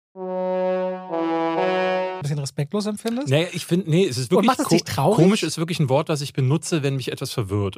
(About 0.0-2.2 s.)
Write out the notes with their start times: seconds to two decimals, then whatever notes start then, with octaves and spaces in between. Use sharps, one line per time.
0.17 F#3
1.11 E3
1.57 F#3